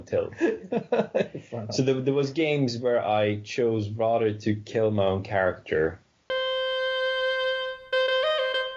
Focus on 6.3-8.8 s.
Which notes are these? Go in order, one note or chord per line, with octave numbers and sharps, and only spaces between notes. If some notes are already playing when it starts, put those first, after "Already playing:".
Already playing: C5
C5
C5
D#5
C5
C5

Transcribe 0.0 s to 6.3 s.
tilt. So there, there was games where I chose rather to kill my own character